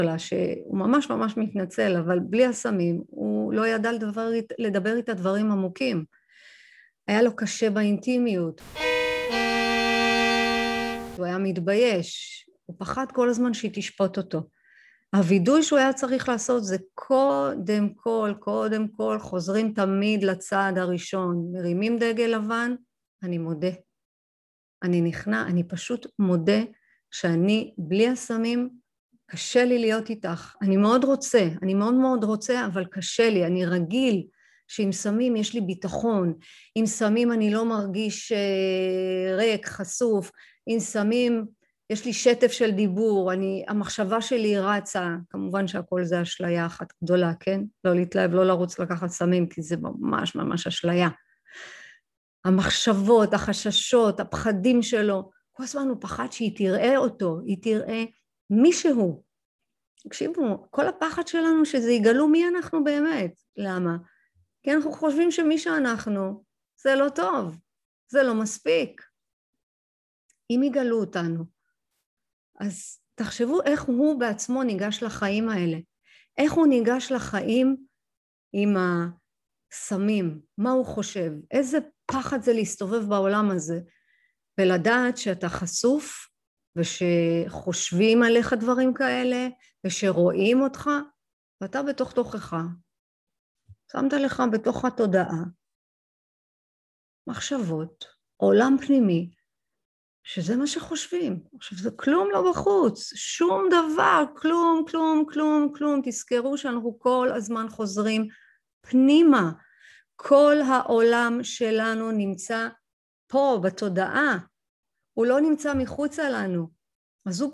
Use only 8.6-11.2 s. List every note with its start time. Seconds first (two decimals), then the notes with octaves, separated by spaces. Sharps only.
8.76 D#4 B4
9.29 A#3 G4